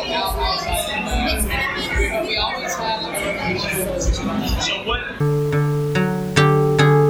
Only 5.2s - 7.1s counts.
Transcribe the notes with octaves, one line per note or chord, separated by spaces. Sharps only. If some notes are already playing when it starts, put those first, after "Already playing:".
Already playing: D3
D3
F#3
D3 G4
D3 G#4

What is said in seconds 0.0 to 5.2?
all those things, it's We always have So what